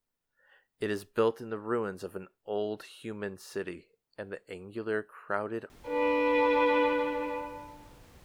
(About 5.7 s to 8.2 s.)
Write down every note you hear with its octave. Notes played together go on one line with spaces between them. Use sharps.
D4 B4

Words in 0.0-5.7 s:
It is built in the ruins of an old human city, and the angular, crowded